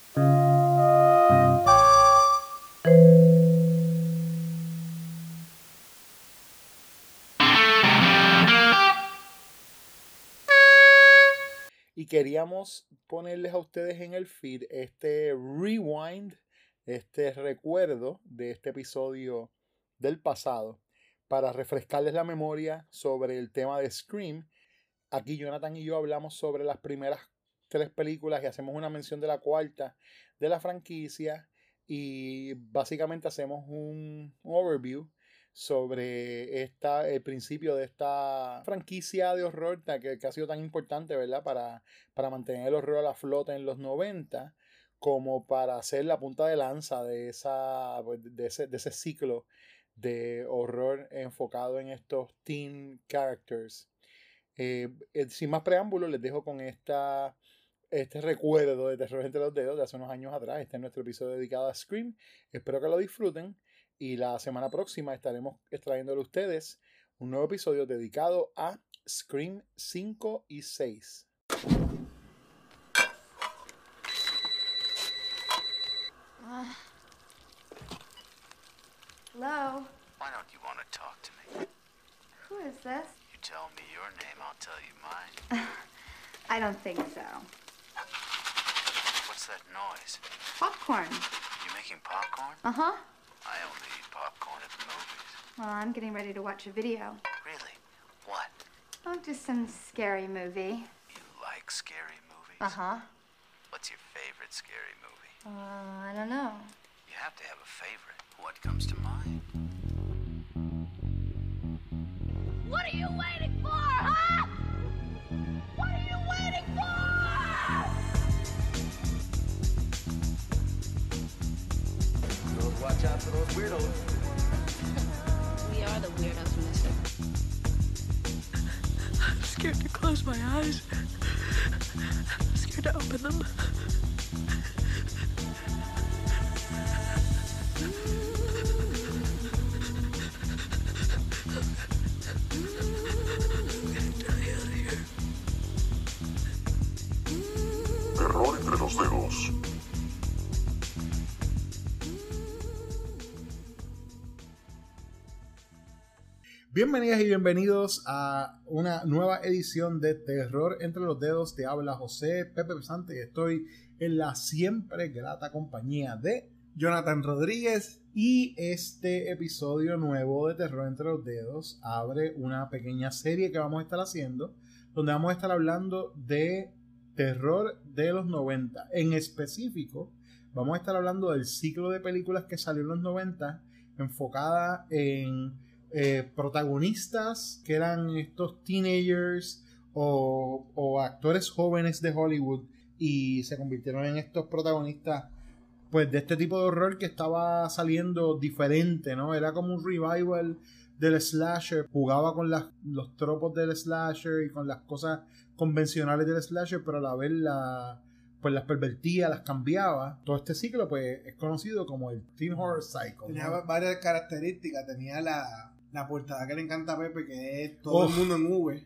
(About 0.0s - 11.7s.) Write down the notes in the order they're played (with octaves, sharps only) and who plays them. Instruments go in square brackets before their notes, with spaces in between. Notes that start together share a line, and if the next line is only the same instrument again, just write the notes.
[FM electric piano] C#3 [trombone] F4 [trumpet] D#5
[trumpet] D#5
[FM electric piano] G2 C3
[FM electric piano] A1 G5 [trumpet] C#5 [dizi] D6
[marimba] E3 B4 C5
[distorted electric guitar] D3 C4
A3
G#2 C3
F2 G3
A#3
G4
[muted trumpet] C#5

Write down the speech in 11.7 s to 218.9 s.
Y queríamos ponerles a ustedes en el feed este rewind este recuerdo de este episodio del pasado para refrescarles la memoria sobre el tema de Scream. Aquí Jonathan y yo hablamos sobre las primeras tres películas y hacemos una mención de la cuarta de la franquicia y básicamente hacemos un, overview sobre esta, el principio de esta franquicia de horror que, que ha sido tan importante, ¿verdad? Para, para mantener el horror a la flota en los 90 como para hacer la punta de lanza de, esa, de, ese, de ese ciclo de horror enfocado en estos teen characters. Eh, eh, sin más preámbulos, les dejo con esta, este recuerdo de Terror entre los dedos de hace unos años atrás. Este es nuestro episodio dedicado a Scream. Espero que lo disfruten y la semana próxima estaremos extrayéndole a ustedes un nuevo episodio dedicado a Scream 5 y 6. Hello? Why don't you want to talk to me? Who is this? You tell me your name, I'll tell you mine. I don't think so. What's that noise? Popcorn. You making popcorn? Uh huh. I only eat popcorn at the movies. Well, I'm getting ready to watch a video. Really? What? Oh, just some scary movie. You like scary movies? Uh huh. What's your favorite scary movie? Uh, I don't know. You have to have a favorite. What comes to mind? What are you waiting for, huh? What are you waiting for? watch out for those weirdos. We are the weirdos, mister. I'm scared to close my eyes. I'm scared to open them. Bienvenidas y bienvenidos a una nueva edición de Terror entre los dedos. Te habla José Pepe Pesante y estoy en la siempre grata compañía de Jonathan Rodríguez. y este episodio nuevo de Terror entre los dedos abre una pequeña serie que vamos a estar haciendo donde vamos a estar hablando de terror de los 90. En específico, vamos a estar hablando del ciclo de películas que salió en los 90 enfocada en eh, protagonistas que eran estos teenagers o, o actores jóvenes de Hollywood y se convirtieron en estos protagonistas pues de este tipo de horror que estaba saliendo diferente, ¿no? Era como un revival del slasher, jugaba con las, los tropos del slasher y con las cosas convencionales del slasher, pero a la vez la, pues las pervertía, las cambiaba. Todo este ciclo pues es conocido como el Teen Horror Cycle. Tenía ¿no? varias características. Tenía la, la portada que le encanta a Pepe, que es todo el mundo en V.